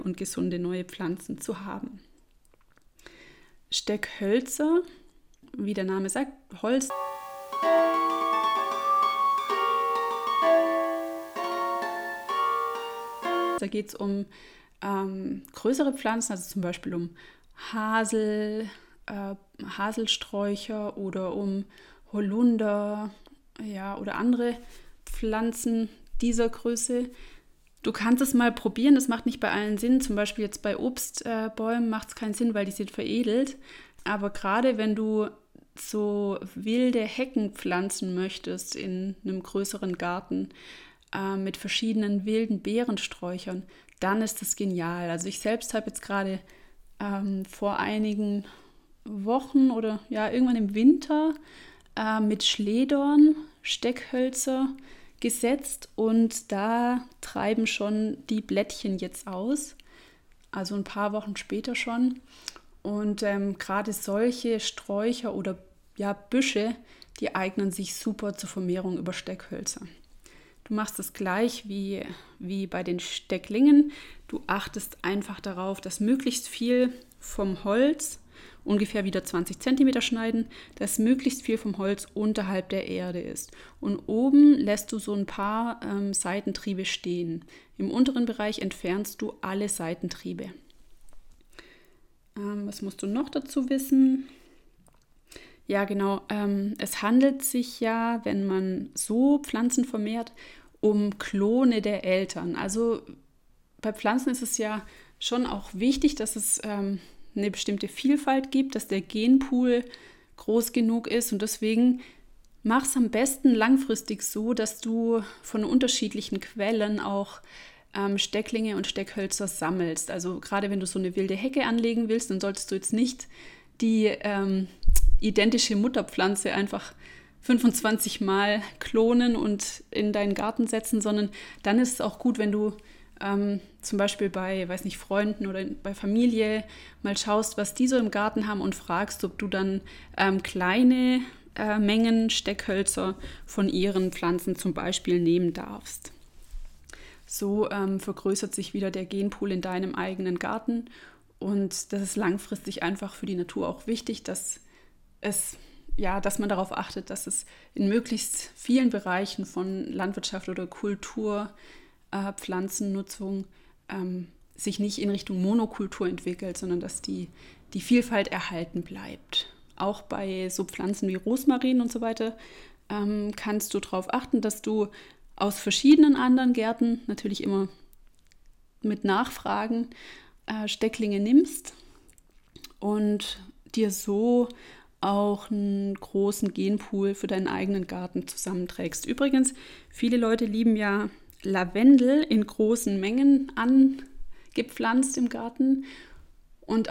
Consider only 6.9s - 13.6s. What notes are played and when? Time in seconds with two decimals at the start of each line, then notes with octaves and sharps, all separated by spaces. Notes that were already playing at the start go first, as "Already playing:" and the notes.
Already playing: G4 C#5 A5
7.52 C#6
7.62 E4 G4 A#4 A#5
7.78 C#6
7.94 C#6
8.10 D6
8.21 C#6
8.33 A5
8.44 C#6
8.55 G4 C#5 D6
8.71 D6
9.02 C#6
9.38 D6
9.49 G4 A#4 C#5 C#6
9.95 A#5
10.11 D6
10.27 C#6
10.42 E4 G4 C#5 A5
11.36 F4 C#5 A#5
11.44 C#6
11.52 A#5
11.82 A5
12.28 G4 A#4 D5 C#6
12.75 A#5
13.22 F4 A#4 C#5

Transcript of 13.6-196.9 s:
da geht es um ähm, größere Pflanzen, also zum Beispiel um Hasel, äh, Haselsträucher oder um Holunder ja, oder andere Pflanzen dieser Größe. Du kannst es mal probieren, das macht nicht bei allen Sinn. Zum Beispiel jetzt bei Obstbäumen macht es keinen Sinn, weil die sind veredelt. Aber gerade wenn du so wilde Hecken pflanzen möchtest in einem größeren Garten äh, mit verschiedenen wilden Beerensträuchern, dann ist das genial. Also ich selbst habe jetzt gerade ähm, vor einigen Wochen oder ja irgendwann im Winter äh, mit Schledorn Steckhölzer gesetzt und da treiben schon die Blättchen jetzt aus. Also ein paar Wochen später schon. Und ähm, gerade solche Sträucher oder ja, Büsche, die eignen sich super zur Vermehrung über Steckhölzer. Du machst es gleich wie, wie bei den Stecklingen. Du achtest einfach darauf, dass möglichst viel vom Holz, ungefähr wieder 20 cm schneiden, dass möglichst viel vom Holz unterhalb der Erde ist. Und oben lässt du so ein paar ähm, Seitentriebe stehen. Im unteren Bereich entfernst du alle Seitentriebe. Ähm, was musst du noch dazu wissen? Ja, genau. Ähm, es handelt sich ja, wenn man so Pflanzen vermehrt, um Klone der Eltern. Also bei Pflanzen ist es ja schon auch wichtig, dass es ähm, eine bestimmte Vielfalt gibt, dass der Genpool groß genug ist und deswegen mach es am besten langfristig so, dass du von unterschiedlichen Quellen auch ähm, Stecklinge und Steckhölzer sammelst. Also gerade wenn du so eine wilde Hecke anlegen willst, dann solltest du jetzt nicht die ähm, identische Mutterpflanze einfach 25 Mal klonen und in deinen Garten setzen, sondern dann ist es auch gut, wenn du ähm, zum Beispiel bei, weiß nicht, Freunden oder bei Familie mal schaust, was die so im Garten haben und fragst, ob du dann ähm, kleine äh, Mengen Steckhölzer von ihren Pflanzen zum Beispiel nehmen darfst. So ähm, vergrößert sich wieder der Genpool in deinem eigenen Garten und das ist langfristig einfach für die Natur auch wichtig, dass es ja, dass man darauf achtet, dass es in möglichst vielen Bereichen von Landwirtschaft oder Kultur, äh, Pflanzennutzung ähm, sich nicht in Richtung Monokultur entwickelt, sondern dass die, die Vielfalt erhalten bleibt. Auch bei so Pflanzen wie Rosmarin und so weiter ähm, kannst du darauf achten, dass du aus verschiedenen anderen Gärten, natürlich immer mit Nachfragen, äh, Stecklinge nimmst und dir so auch einen großen Genpool für deinen eigenen Garten zusammenträgst. Übrigens, viele Leute lieben ja Lavendel in großen Mengen angepflanzt im Garten. Und